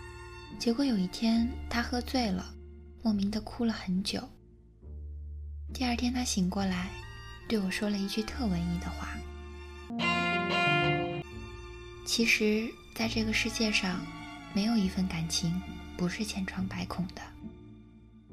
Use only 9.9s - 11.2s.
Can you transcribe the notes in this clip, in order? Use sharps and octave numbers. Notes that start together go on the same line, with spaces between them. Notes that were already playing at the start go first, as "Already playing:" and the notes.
Already playing: A#3
F2 F4
C4
G3
F3 F4
D3
D2
F3